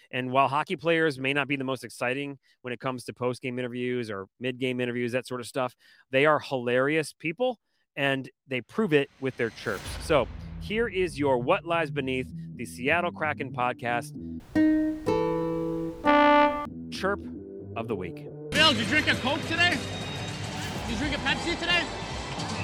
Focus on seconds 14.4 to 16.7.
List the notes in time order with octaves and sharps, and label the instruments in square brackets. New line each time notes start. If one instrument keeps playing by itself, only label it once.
[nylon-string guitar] D#4
E3 A4
[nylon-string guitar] C4 [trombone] D4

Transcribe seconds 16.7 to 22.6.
chirp of the week. Bill, did you drink a Coke today? Did you drink a Pepsi today?